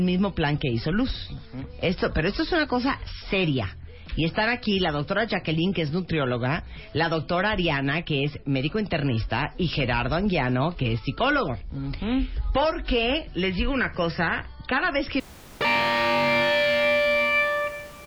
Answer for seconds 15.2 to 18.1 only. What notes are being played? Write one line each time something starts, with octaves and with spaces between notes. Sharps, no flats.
D5 A#5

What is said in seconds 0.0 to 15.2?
mismo plan que hizo Luz. Esto, pero esto es una cosa seria. Y están aquí la doctora Jacqueline, que es nutrióloga, la doctora Ariana, que es médico internista, y Gerardo Anguiano, que es psicólogo. Porque, les digo una cosa, cada vez que